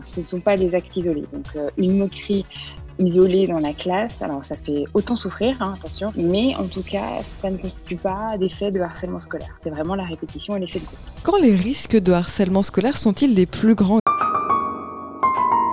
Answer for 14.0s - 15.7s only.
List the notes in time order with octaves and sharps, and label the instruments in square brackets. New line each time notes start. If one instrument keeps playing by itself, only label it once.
[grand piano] D6
D#6
D6
C#6
C6
B5
A#5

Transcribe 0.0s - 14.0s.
Ce ne sont pas des actes isolés. Donc euh, une moquerie isolé dans la classe. Alors ça fait autant souffrir, hein, attention, mais en tout cas, ça ne constitue pas d'effet de harcèlement scolaire. C'est vraiment la répétition et l'effet de groupe. Quand les risques de harcèlement scolaire sont-ils les plus grands?